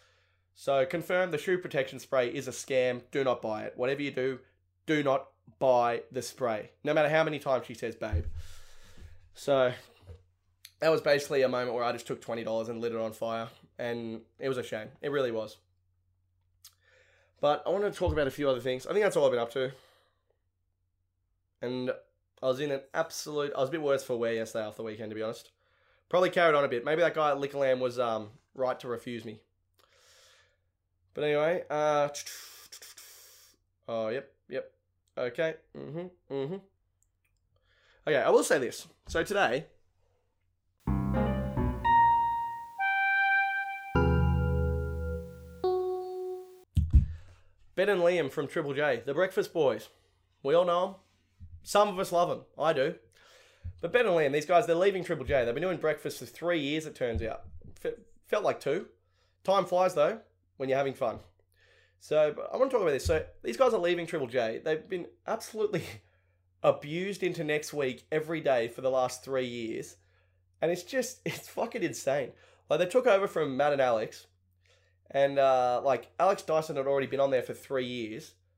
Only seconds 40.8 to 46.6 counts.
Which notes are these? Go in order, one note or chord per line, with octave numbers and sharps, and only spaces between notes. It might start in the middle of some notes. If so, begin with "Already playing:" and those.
C2 G2
G#3 A#3 C4
D5
E1 A#1 B2
A#5
G5
D#2 C3 F3 G#4 B4 F6
F#4